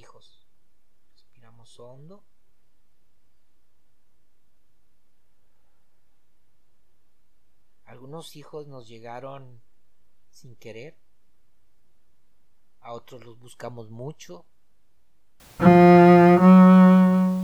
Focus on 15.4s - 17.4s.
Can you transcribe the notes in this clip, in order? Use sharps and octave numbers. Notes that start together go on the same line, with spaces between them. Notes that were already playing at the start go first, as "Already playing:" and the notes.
F3
F#3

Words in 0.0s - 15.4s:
hijos. Respiramos hondo. Algunos hijos nos llegaron sin querer a otros los buscamos mucho,